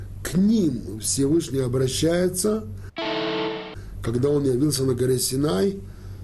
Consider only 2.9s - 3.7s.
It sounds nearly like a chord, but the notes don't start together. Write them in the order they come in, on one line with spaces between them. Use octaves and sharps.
E4 A4 D#4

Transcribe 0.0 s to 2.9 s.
к ним Всевышний обращается,